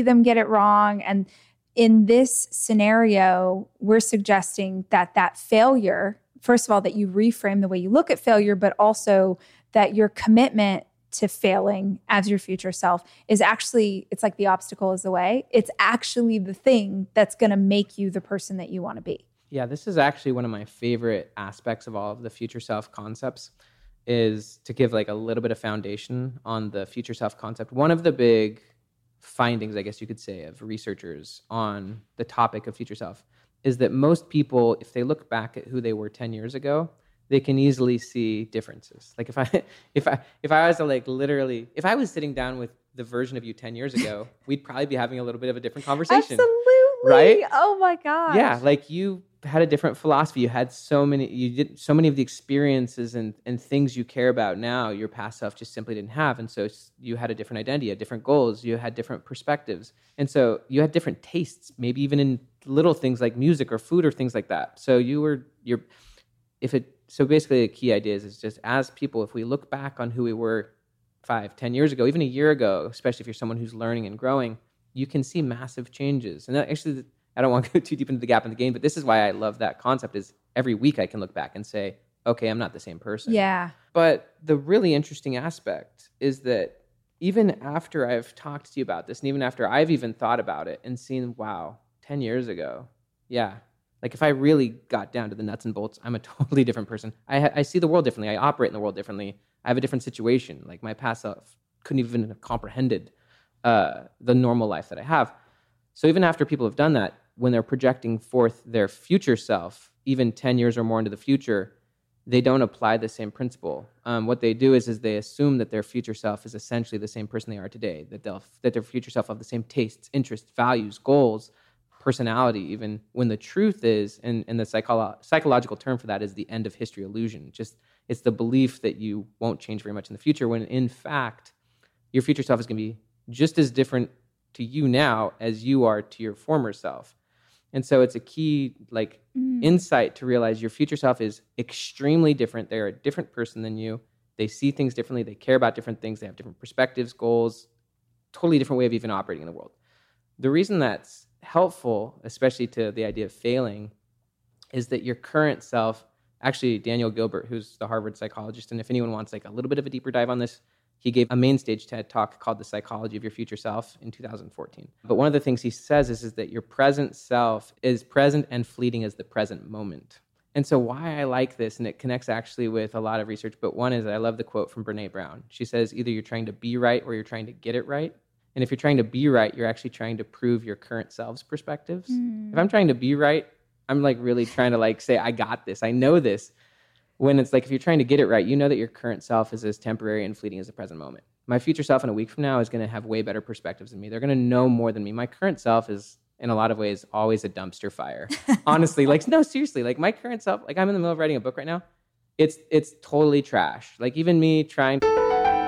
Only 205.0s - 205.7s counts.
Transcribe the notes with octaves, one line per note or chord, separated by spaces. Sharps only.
A4
B4
F#5
G5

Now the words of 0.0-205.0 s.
them get it wrong. And in this scenario, we're suggesting that that failure, first of all, that you reframe the way you look at failure, but also that your commitment to failing as your future self is actually it's like the obstacle is the way it's actually the thing that's going to make you the person that you want to be Yeah, this is actually one of my favorite aspects of all of the future self concepts is to give like a little bit of foundation on the future self concept. One of the big findings, I guess you could say, of researchers on the topic of future self is that most people, if they look back at who they were 10 years ago, they can easily see differences. Like if I if I if I was to like literally if I was sitting down with the version of you 10 years ago, we'd probably be having a little bit of a different conversation. Absolutely. Right? Oh my god. Yeah, like you had a different philosophy. You had so many you did so many of the experiences and and things you care about now your past self just simply didn't have and so you had a different identity, you had different goals, you had different perspectives. And so you had different tastes, maybe even in little things like music or food or things like that. So you were you're if it so basically the key idea is, is just as people if we look back on who we were five ten years ago even a year ago especially if you're someone who's learning and growing you can see massive changes and that actually i don't want to go too deep into the Gap and the Gain but this is why i love that concept is every week i can look back and say okay i'm not the same person Yeah. but the really interesting aspect is that even after I've talked to you about this, and even after I've even thought about it and seen, wow, 10 years ago, yeah, like if I really got down to the nuts and bolts, I'm a totally different person. I, ha- I see the world differently. I operate in the world differently. I have a different situation. Like my past self couldn't even have comprehended uh, the normal life that I have. So even after people have done that, when they're projecting forth their future self, even 10 years or more into the future, they don't apply the same principle. Um, what they do is, is they assume that their future self is essentially the same person they are today. That they'll that their future self have the same tastes, interests, values, goals, personality. Even when the truth is, and, and the psycholo- psychological term for that is the end of history illusion. Just it's the belief that you won't change very much in the future. When in fact, your future self is going to be just as different to you now as you are to your former self. And so it's a key like Mm. insight to realize your future self is extremely different. They're a different person than you. They see things differently. They care about different things. They have different perspectives, goals, totally different way of even operating in the world. The reason that's helpful, especially to the idea of failing, is that your current self, actually Daniel Gilbert, who's the Harvard psychologist, and if anyone wants like a little bit of a deeper dive on this, he gave a main stage TED talk called The Psychology of Your Future Self in 2014. But one of the things he says is, is that your present self is present and fleeting as the present moment. And so, why I like this, and it connects actually with a lot of research, but one is I love the quote from Brene Brown. She says, either you're trying to be right or you're trying to get it right. And if you're trying to be right, you're actually trying to prove your current self's perspectives. Mm. If I'm trying to be right, I'm like really trying to like say, I got this, I know this when it's like if you're trying to get it right, you know that your current self is as temporary and fleeting as the present moment. My future self in a week from now is going to have way better perspectives than me. They're going to know more than me. My current self is in a lot of ways always a dumpster fire. Honestly, like no seriously, like my current self, like I'm in the middle of writing a book right now. It's it's totally trash. Like even me trying